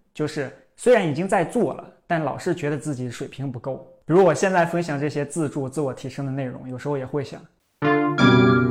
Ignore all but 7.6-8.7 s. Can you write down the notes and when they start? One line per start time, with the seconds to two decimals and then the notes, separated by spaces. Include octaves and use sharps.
7.82 D3 F4
8.18 F#1 C2 B2 G3 D6 F6 G#6